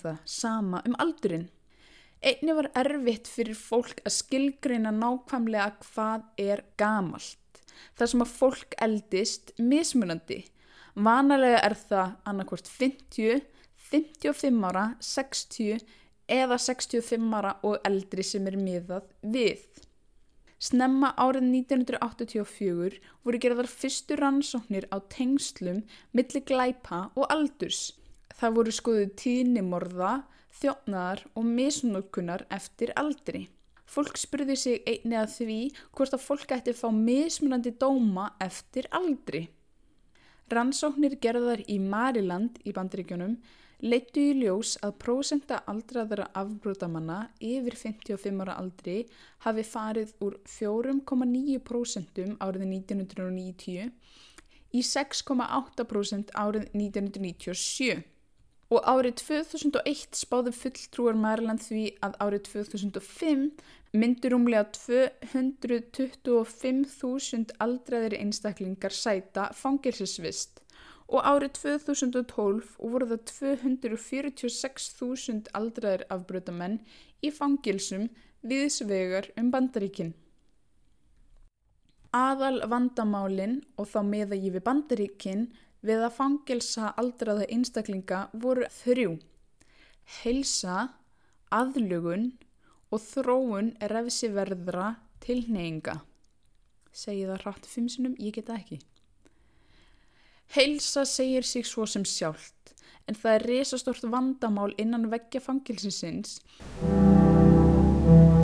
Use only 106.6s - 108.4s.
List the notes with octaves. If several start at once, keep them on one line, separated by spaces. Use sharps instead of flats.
D2 C3 E3 G3
E3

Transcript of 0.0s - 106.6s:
það sama um aldurinn. Einni var erfitt fyrir fólk að skilgreina nákvæmlega hvað er gamalt. Það sem að fólk eldist mismunandi. Vanalega er það annarkvort 50, 55 ára, 60 eða 65 ára og eldri sem er miðað við. Snemma árið 1984 voru gerðar fyrstu rannsóknir á tengslum milli glæpa og aldurs. Það voru skoðuð tíðnimorða, þjófnaðar og misnókunar eftir aldri. Fólk spurði sig einni að því hvort að fólk ætti að fá mismunandi dóma eftir aldri. Rannsóknir gerðar í Mariland í bandaríkjónum leittu í ljós að prósenda aldraðara afbrótamanna yfir 55 ára aldri hafi farið úr 4,9% árið 1990 í 6,8% árið 1997 og árið 2001 spáði fulltrúar Maryland því að árið 2005 myndur umlega 225.000 aldraðir einstaklingar sæta fangilsisvist og árið 2012 voru það 246.000 aldraðir afbröðamenn í fangilsum viðsvegar um bandaríkin. Aðal vandamálinn og þá meða ég við bandaríkin við að fangilsa aldraða einstaklinga voru þrjú. Heilsa, aðlugun og þróun refsiverðra tilneyinga. Segji það hratt fimm sinum, ég geta ekki. Heilsa segir sig svo sem sjálft, en það er resastort vandamál innan veggja fangilsinsins